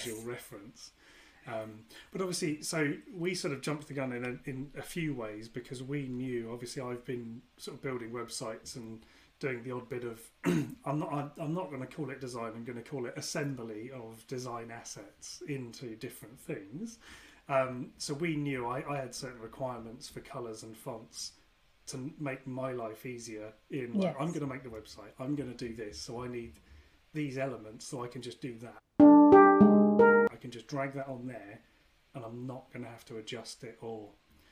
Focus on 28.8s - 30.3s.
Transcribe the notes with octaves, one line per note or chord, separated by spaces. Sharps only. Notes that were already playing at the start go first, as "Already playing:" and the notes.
D4
G4
G#3
A#4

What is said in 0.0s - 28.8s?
visual reference. Um, but obviously, so we sort of jumped the gun in a, in a few ways because we knew. Obviously, I've been sort of building websites and doing the odd bit of. I'm not. I'm not going to call it design. I'm going to call it assembly of design assets into different things. Um, so we knew I, I had certain requirements for colours and fonts to make my life easier. In like, yes. I'm going to make the website. I'm going to do this. So I need these elements so I can just do that.